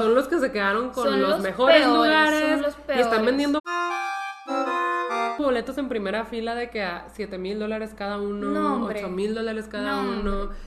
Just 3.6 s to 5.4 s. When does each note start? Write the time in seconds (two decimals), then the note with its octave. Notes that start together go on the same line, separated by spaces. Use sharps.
3.66 F4 D#6 F6
3.90 G5 G#5 D6
4.48 C4 C#4 E4 E6
4.65 F4 B4 D#6
5.09 A#3 G4 F5 A5 D6 D#6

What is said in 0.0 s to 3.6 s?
son los que se quedaron con los, los mejores peores, lugares los y están vendiendo